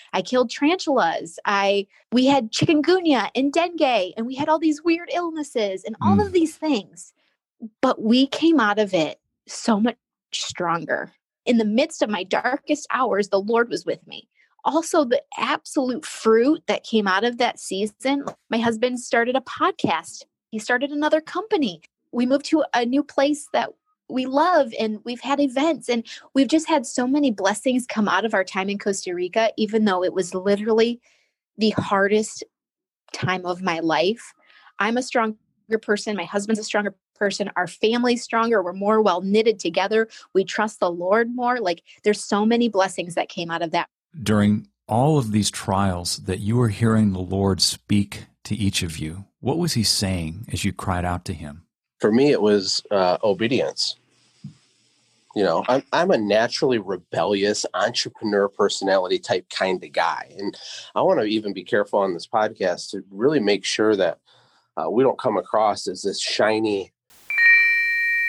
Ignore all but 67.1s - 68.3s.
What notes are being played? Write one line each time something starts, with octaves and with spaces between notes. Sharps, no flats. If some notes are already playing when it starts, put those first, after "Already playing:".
D7
A#6
D7
A#6